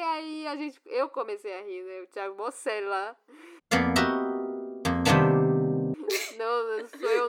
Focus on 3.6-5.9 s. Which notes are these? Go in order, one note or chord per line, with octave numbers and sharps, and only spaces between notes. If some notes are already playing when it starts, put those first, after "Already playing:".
F2 A#3 B3 D5 F5
F#4 G4 A#4 B4 D#5 E5
F2 A#3
C3 D#3 G3 A#3 B3 D4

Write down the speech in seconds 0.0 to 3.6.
Aí a gente. Eu comecei a rir, né? O Thiago mó sério lá.